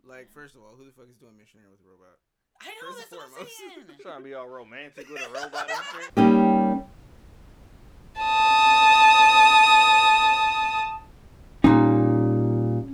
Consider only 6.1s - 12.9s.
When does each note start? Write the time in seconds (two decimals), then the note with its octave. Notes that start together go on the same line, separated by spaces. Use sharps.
6.17 G3 A#3 C#4 D#4 G4
8.22 A5 D#6
11.64 A#2 G3 C#4 D#4